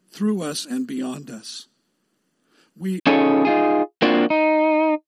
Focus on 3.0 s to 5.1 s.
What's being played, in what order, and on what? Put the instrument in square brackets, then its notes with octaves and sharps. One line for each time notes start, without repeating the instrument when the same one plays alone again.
[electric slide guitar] C#4 D#4 F4 G#4 A4 C#5
D#4 F4 G#4
A#3 C4 D4 F4 F#4
D#4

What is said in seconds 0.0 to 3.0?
through us and beyond us. We